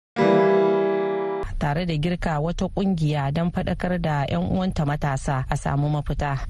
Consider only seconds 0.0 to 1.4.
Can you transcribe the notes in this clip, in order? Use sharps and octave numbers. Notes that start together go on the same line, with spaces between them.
E3 G3 A#3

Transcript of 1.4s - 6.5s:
tare da girka wata ƙungiya don faɗakar da 'yan uwanta matasa a samu mafita.